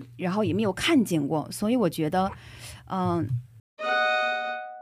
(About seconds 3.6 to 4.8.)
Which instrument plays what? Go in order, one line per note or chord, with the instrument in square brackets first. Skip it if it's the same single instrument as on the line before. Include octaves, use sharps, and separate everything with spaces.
[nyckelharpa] D#5 F#5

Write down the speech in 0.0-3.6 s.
然后也没有看见过，所以我觉得，嗯、